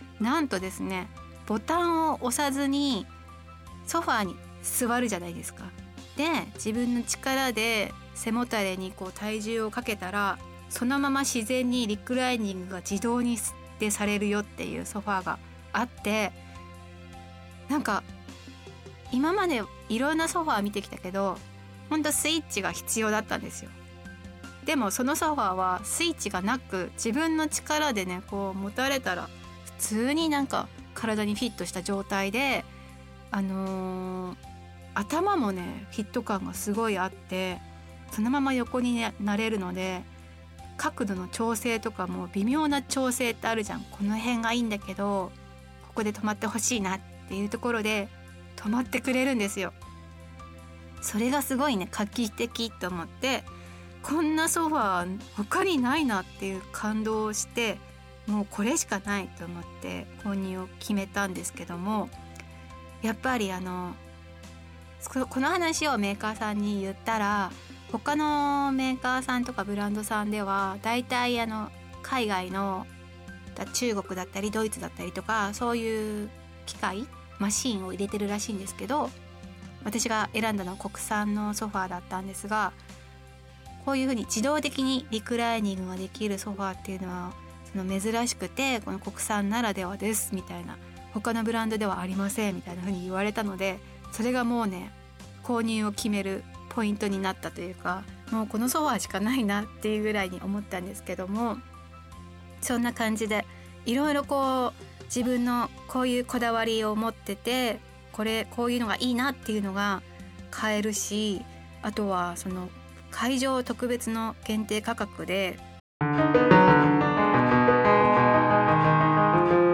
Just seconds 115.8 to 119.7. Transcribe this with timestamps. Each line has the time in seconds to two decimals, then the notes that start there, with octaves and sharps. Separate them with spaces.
116.01 D3
116.18 D#4
116.34 B3
116.51 F#3
116.68 D3
116.84 D3
117.01 D4
117.17 G#3
117.34 B2
117.51 B2
117.68 B3
117.85 G#3
118.01 B2
118.17 B2
118.34 D#4
118.50 G#3
118.68 D#3
118.84 D#3
119.01 D#4
119.17 G#3
119.33 F3
119.51 F3